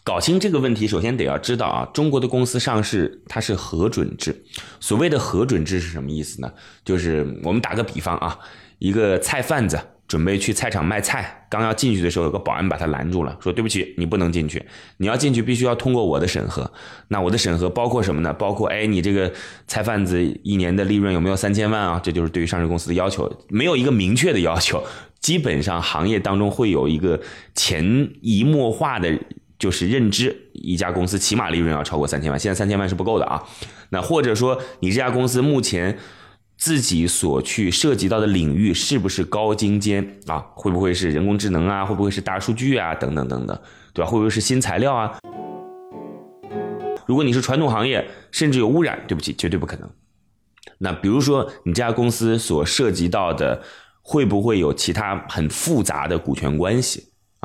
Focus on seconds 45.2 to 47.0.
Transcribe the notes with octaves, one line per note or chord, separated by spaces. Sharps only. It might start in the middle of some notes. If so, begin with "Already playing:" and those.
F4
C#3 F3 A3 D4 F#4
C#3 F3 A3 D4
G4
A2 F3 G#3 C4 F4 F#4 G#4
F#4 G#4